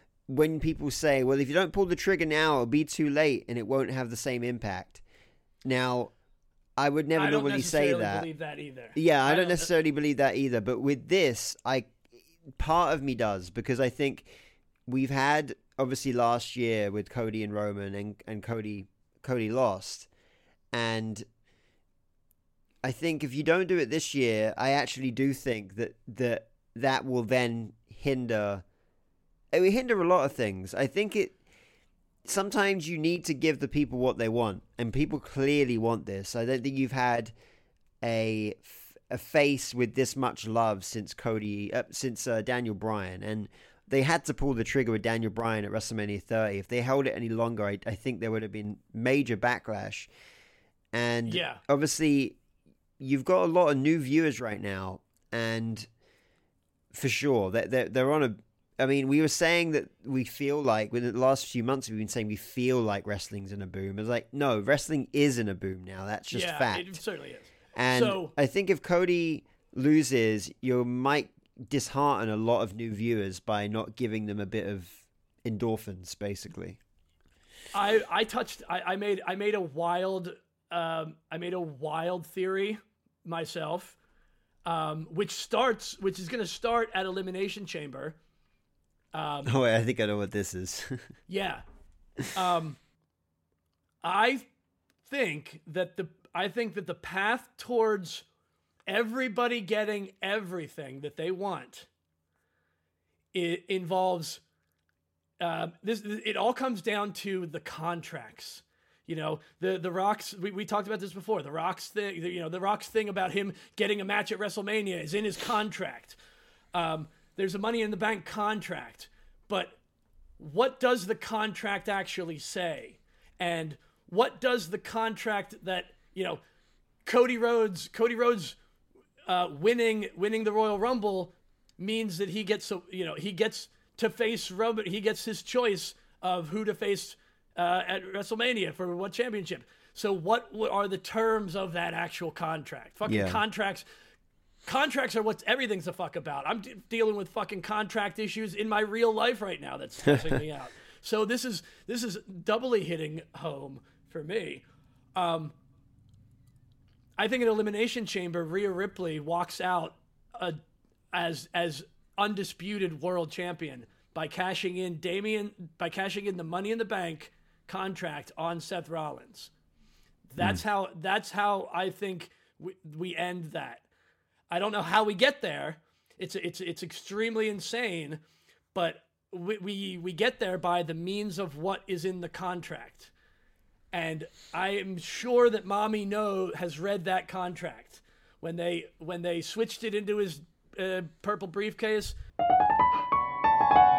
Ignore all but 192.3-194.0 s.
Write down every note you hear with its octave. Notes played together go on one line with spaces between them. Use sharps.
F5
F#5
G#5
A5
B5
C#6
A5
G#5
G#5
F#5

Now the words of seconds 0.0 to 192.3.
When people say, "Well, if you don't pull the trigger now, it'll be too late, and it won't have the same impact." Now, I would never I normally say that. believe that either. Yeah, I, I don't don't- necessarily believe that either. But with this, I part of me does because I think we've had obviously last year with Cody and Roman and and Cody Cody lost, and I think if you don't do it this year, I actually do think that that that will then hinder. It will hinder a lot of things. I think it. Sometimes you need to give the people what they want, and people clearly want this. I don't think you've had a a face with this much love since Cody, uh, since uh, Daniel Bryan, and they had to pull the trigger with Daniel Bryan at WrestleMania 30. If they held it any longer, I, I think there would have been major backlash. And Yeah. obviously, you've got a lot of new viewers right now, and for sure, they're, they're, they're on a. I mean, we were saying that we feel like, within the last few months, we've been saying we feel like wrestling's in a boom. It's like, no, wrestling is in a boom now. That's just yeah, fact. it certainly is. And So- I think if Cody loses, you might dishearten a lot of new viewers by not giving them a bit of endorphins, basically. I I touched I, I made I made a wild um I made a wild theory myself, um, which starts which is gonna start at Elimination Chamber. Oh, wait, I think I know what this is. Yeah. Um I think that the I think that the path towards everybody getting everything that they want it involves uh, this it all comes down to the contracts you know the the rocks we, we talked about this before the rocks thing you know the rocks thing about him getting a match at wrestlemania is in his contract um, there's a money in the bank contract but what does the contract actually say and what does the contract that you know cody rhodes cody rhodes uh, winning winning the royal rumble means that he gets so you know he gets to face Roman. He gets his choice of who to face uh, at WrestleMania for what championship. So what are the terms of that actual contract? Fucking Yeah. contracts. Contracts are what everything's a fuck about. I'm de- dealing with fucking contract issues in my real life right now. That's stressing me out. So this is this is doubly hitting home for me. Um, I think in Elimination Chamber, Rhea Ripley walks out uh, as as undisputed world champion by cashing in Damian by cashing in the Money in the Bank contract on Seth Rollins. That's how that's how I think we, we end that. I don't know how we get there. It's it's it's extremely insane, but we, we we get there by the means of what is in the contract. And I am sure that Mommy No has read that contract when they when they switched it into his uh, purple briefcase.